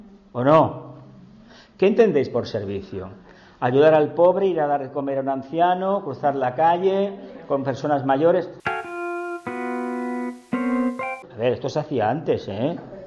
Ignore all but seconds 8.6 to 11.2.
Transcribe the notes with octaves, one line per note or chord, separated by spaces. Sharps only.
F#4 A4 F5 G5 G#5
F4
B3 F4 F#4
B3 C4 A#4 C5 C#5
C5 F5 G5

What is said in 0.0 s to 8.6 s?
¿o no? ¿Qué entendéis por servicio? Ayudar al pobre, ir a dar de comer a un anciano, cruzar la calle con personas mayores.